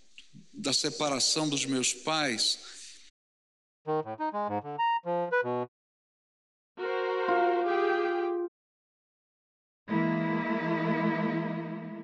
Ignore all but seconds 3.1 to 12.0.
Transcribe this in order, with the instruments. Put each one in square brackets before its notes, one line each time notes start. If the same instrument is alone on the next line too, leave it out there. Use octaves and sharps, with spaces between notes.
[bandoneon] D#3
A2
D#4
G#3
G#2
D3
A#5
F3
B4
B2
[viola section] F#4 A#4 C5
[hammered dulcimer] F4
[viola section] G4 G#4 G5
[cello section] E3 G#3 A#3 E4